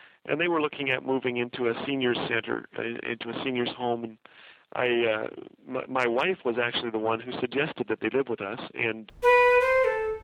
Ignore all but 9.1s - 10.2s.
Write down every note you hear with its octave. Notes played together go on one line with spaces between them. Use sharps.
B4
C5
A4